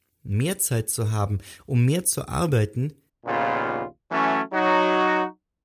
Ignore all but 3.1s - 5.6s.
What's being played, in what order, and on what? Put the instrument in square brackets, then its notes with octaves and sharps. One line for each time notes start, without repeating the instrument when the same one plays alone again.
[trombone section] A#1 D#2 A#2 C#3 B3 F4
E3 F#3 A3 C#4
F#3 D#4 F#4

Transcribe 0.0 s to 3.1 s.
Mehr Zeit zu haben, um mehr zu arbeiten,